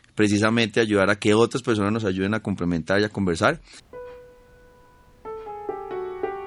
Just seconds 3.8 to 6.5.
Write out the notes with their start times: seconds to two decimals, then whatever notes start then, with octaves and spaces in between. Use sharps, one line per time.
3.93 B4
5.25 A4
5.46 G#4
5.69 G4
5.91 F#4
6.23 G4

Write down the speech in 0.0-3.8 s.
precisamente ayudar a que otras personas nos ayuden a complementar y a conversar